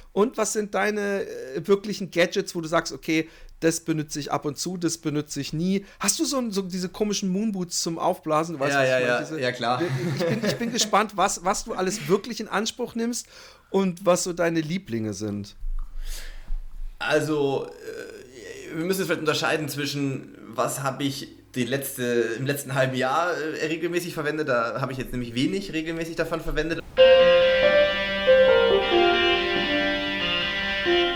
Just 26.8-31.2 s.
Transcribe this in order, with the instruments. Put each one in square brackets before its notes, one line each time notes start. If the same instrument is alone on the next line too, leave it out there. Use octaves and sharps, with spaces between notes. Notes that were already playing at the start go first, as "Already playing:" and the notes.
[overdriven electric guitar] A#3 [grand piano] C5
[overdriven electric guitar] F3
G3
[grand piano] D5
C5
A#4
G4
[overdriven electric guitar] C4
[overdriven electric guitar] A#3 [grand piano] F4
[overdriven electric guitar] C4
G3
[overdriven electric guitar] G3 [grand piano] D4
[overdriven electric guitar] F3
G3
G3
[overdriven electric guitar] C4 [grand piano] F4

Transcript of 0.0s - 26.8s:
und was sind deine äh, wirklichen Gadgets, wo du sagst, okay, das benutze ich ab und zu, das benutze ich nie. Hast du so, so diese komischen Moonboots zum Aufblasen? Weißt, ja, ja, ja, diese, ja, klar. Ich bin, ich bin gespannt, was, was du alles wirklich in Anspruch nimmst und was so deine Lieblinge sind. Also, äh, wir müssen jetzt vielleicht unterscheiden zwischen, was habe ich die letzte, im letzten halben Jahr äh, regelmäßig verwendet. Da habe ich jetzt nämlich wenig regelmäßig davon verwendet.